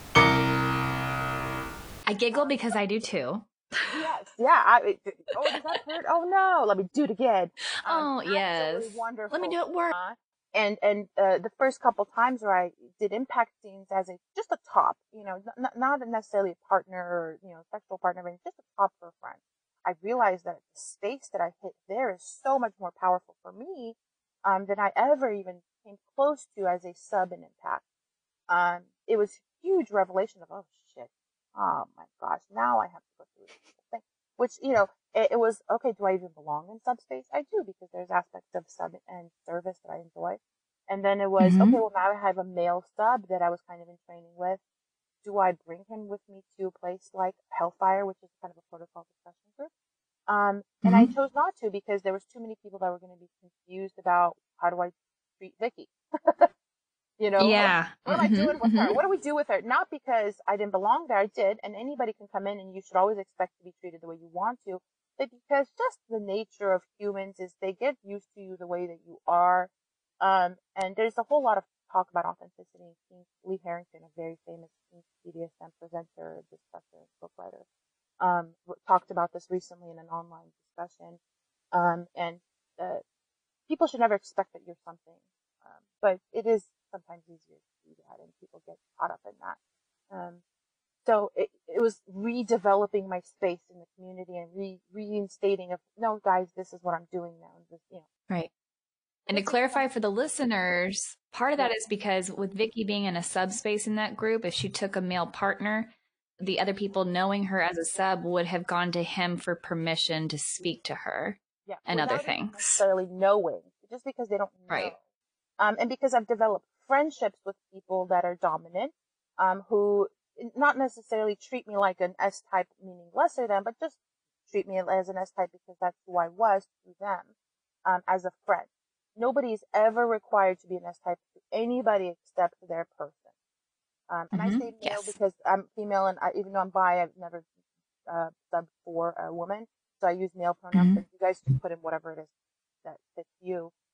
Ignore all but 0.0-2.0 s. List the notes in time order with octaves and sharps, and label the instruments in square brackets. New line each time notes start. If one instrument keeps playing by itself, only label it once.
[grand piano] C2 A#4 D6 C#7 G7